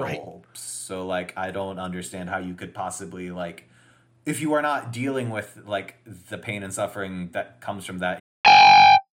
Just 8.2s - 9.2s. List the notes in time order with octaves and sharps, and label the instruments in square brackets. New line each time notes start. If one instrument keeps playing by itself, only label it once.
[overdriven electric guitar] G5 G#5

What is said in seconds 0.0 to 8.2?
Right. So like, I don't understand how you could possibly like. If you are not dealing with like the pain and suffering that comes from that